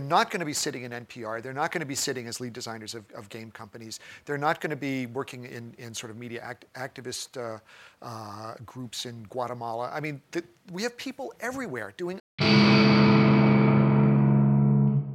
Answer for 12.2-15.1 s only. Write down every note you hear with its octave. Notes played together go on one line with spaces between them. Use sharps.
C#3 G#3 E4 F4 A4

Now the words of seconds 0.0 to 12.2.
not going to be sitting in NPR. They're not going to be sitting as lead designers of, of game companies. They're not going to be working in, in sort of media act, activist uh, uh, groups in Guatemala. I mean, we have people everywhere doing